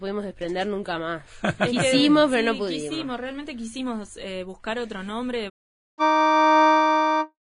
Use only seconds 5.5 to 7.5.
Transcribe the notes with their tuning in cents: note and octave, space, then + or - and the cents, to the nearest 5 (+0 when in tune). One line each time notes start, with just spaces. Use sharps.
D#4 +0 D6 +0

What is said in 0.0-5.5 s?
pudimos desprender nunca más. Quisimos, pero sí, no pudimos. Quisimos, realmente quisimos eh, buscar otro nombre.